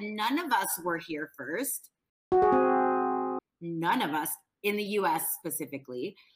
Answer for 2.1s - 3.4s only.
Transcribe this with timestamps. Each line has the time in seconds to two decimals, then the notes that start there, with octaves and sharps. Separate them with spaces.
2.32 F#4
2.42 G#4
2.52 C4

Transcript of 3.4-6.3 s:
None of us in the US specifically.